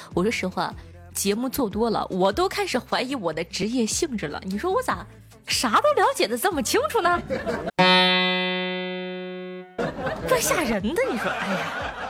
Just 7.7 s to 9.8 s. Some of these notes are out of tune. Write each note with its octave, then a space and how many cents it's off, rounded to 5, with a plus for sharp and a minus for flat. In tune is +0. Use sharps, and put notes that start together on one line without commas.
F#3 -20